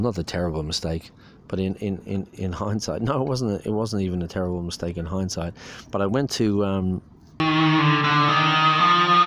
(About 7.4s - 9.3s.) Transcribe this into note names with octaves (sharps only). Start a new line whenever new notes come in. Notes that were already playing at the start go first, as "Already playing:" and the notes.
Already playing: D#3
D3
D3
D#3
F3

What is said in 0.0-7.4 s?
not the terrible mistake, but in, in, in, in hindsight, no, it wasn't. It wasn't even a terrible mistake in hindsight. But I went to um,